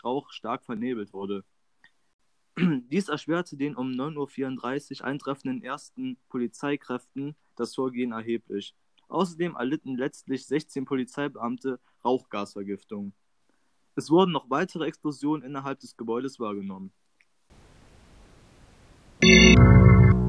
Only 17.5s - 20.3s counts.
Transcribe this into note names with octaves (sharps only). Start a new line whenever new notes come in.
B1 F3 A3 F#4
F#2 A2 C3